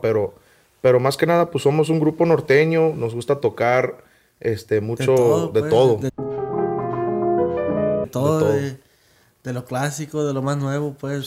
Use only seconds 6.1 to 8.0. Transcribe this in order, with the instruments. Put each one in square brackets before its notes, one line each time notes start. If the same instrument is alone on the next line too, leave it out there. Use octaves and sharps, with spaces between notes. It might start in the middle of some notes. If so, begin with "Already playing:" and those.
[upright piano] C3 G#4
G4
F3 G#3 F4
G4
B2 F4
F4
G#3
F4
F2 B4
D5
D3 G#3
D#5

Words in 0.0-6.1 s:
pero, pero más que nada, pues, somos un grupo norteño, nos gusta tocar, este, mucho, de pues, todo, De,